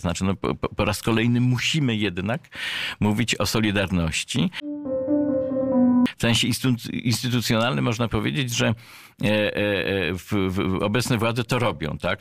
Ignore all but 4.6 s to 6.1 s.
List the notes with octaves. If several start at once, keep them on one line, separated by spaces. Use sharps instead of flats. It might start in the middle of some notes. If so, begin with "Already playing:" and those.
Already playing: D4
C4
D4
C4
C4
C4
B3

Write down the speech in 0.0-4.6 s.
Znaczy, no, po, po raz kolejny musimy jednak mówić o solidarności.